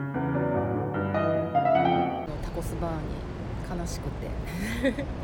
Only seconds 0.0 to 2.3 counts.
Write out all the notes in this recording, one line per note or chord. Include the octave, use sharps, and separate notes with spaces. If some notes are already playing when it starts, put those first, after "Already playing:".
Already playing: C#3
E2
F#3 D5
A1
D3
G2
E3 D#5
F1
C#3 F5
E5
F2 F#5
G5
E1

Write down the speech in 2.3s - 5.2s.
タコスバーに。悲しくて。